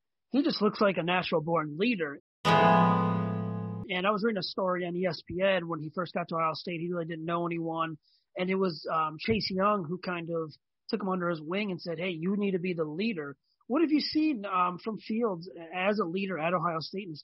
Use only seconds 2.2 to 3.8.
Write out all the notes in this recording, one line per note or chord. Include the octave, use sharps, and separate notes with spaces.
A2 F3 G#3 B3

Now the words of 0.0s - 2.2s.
he just looks like a natural born leader.